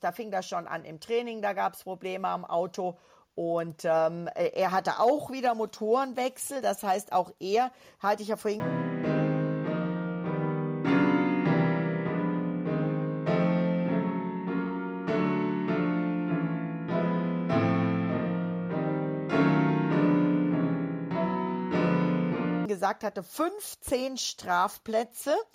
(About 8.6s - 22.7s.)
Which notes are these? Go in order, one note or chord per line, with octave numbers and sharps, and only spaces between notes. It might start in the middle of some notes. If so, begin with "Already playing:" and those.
Already playing: C3 E3 G3 B3 D#4
D#3 G#3 C4
F3 A#3 D#4
D#3 G3 B3
C#3 F#3 B3 D4 F4
C3 E3 G3 A#3
F3 G#3 B3 D4
D#3 G#3 C4
F3 A3 C4 D#4
C#3 F#3 A3
F#3 A#3 C#4 F4
D3 F#3 A3 D4
F3 A3 D4 F4
E3 A3 C#4 F4
F3 G#3 B3 E4
A2 F3 A3 C4 E4
F3 A#3 D#4
D#3 G3 C4 D#4
D#3 F#3 A3 C#4 F4
D3 F3 G#3 B3 D4
C3 E3 G#3 C#4
F#3 B3 E4
D3 F3 G#3 B3 D4
F3 A#3 D4 F4